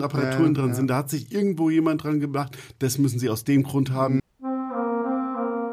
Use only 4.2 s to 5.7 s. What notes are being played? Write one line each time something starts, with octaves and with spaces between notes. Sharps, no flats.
C4
A#3
C4
A#3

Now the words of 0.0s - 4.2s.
Apparaturen ja, dran ja. sind. Da hat sich irgendwo jemand dran gemacht, das müssen sie aus dem Grund haben, mhm.